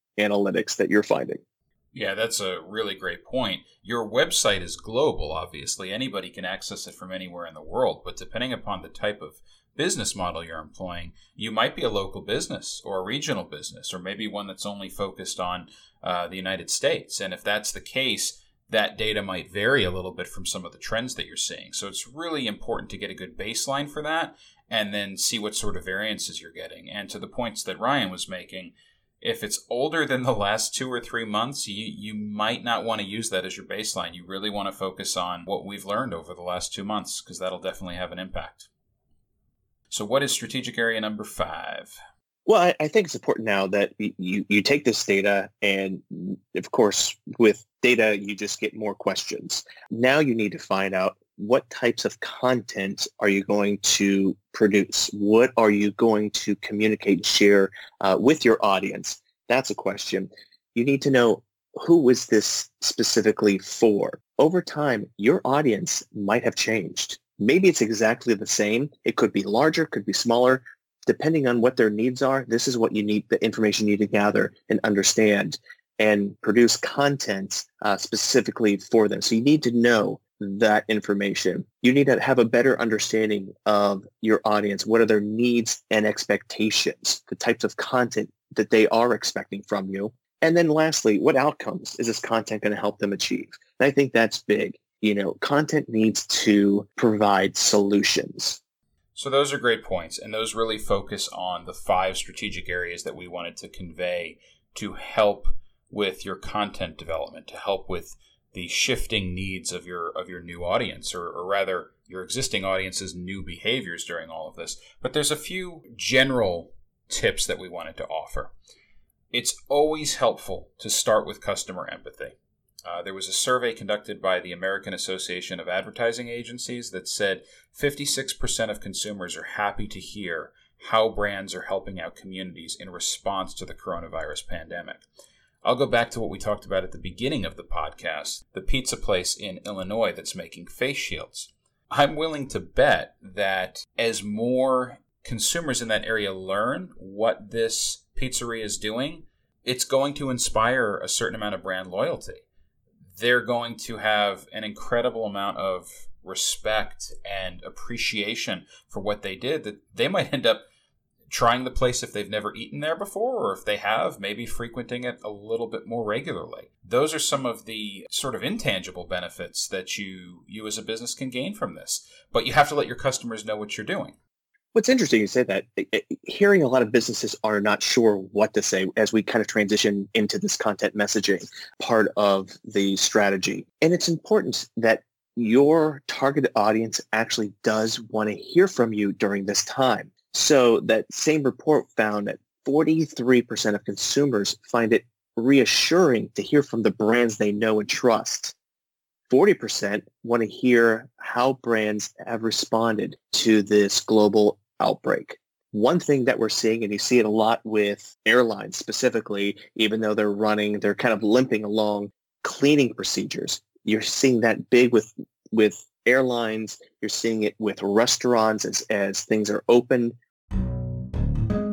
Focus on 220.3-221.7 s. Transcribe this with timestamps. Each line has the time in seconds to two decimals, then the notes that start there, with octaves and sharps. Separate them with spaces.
220.51 B1 F#2
221.14 D1 A#2 F3
221.35 A2
221.50 G#3 C4 F4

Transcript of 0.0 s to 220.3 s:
analytics that you're finding. Yeah, that's a really great point. Your website is global, obviously. Anybody can access it from anywhere in the world, but depending upon the type of business model you're employing, you might be a local business or a regional business, or maybe one that's only focused on uh, the United States. And if that's the case, that data might vary a little bit from some of the trends that you're seeing. So it's really important to get a good baseline for that and then see what sort of variances you're getting. And to the points that Ryan was making, if it's older than the last two or three months, you, you might not want to use that as your baseline. You really want to focus on what we've learned over the last two months because that'll definitely have an impact. So, what is strategic area number five? Well, I, I think it's important now that you, you take this data and, of course, with data, you just get more questions. Now you need to find out what types of content are you going to produce? What are you going to communicate and share uh, with your audience? That's a question. You need to know who is this specifically for? Over time, your audience might have changed. Maybe it's exactly the same. It could be larger, could be smaller. Depending on what their needs are, this is what you need, the information you need to gather and understand and produce content uh, specifically for them. So you need to know that information. You need to have a better understanding of your audience. What are their needs and expectations, the types of content that they are expecting from you. And then lastly, what outcomes is this content going to help them achieve? And I think that's big. You know, content needs to provide solutions. So those are great points. And those really focus on the five strategic areas that we wanted to convey to help with your content development, to help with the shifting needs of your of your new audience or, or rather your existing audience's new behaviors during all of this. But there's a few general tips that we wanted to offer. It's always helpful to start with customer empathy. Uh, there was a survey conducted by the American Association of Advertising Agencies that said 56% of consumers are happy to hear how brands are helping out communities in response to the coronavirus pandemic. I'll go back to what we talked about at the beginning of the podcast the pizza place in Illinois that's making face shields. I'm willing to bet that as more consumers in that area learn what this pizzeria is doing, it's going to inspire a certain amount of brand loyalty. They're going to have an incredible amount of respect and appreciation for what they did that they might end up trying the place if they've never eaten there before, or if they have, maybe frequenting it a little bit more regularly. Those are some of the sort of intangible benefits that you you as a business can gain from this. But you have to let your customers know what you're doing. What's interesting you say that eh, eh, hearing a lot of businesses are not sure what to say as we kind of transition into this content messaging part of the strategy. And it's important that your targeted audience actually does want to hear from you during this time. So that same report found that 43% of consumers find it reassuring to hear from the brands they know and trust. 40% want to hear how brands have responded to this global outbreak. One thing that we're seeing, and you see it a lot with airlines specifically, even though they're running, they're kind of limping along cleaning procedures. You're seeing that big with, with airlines. You're seeing it with restaurants as, as things are open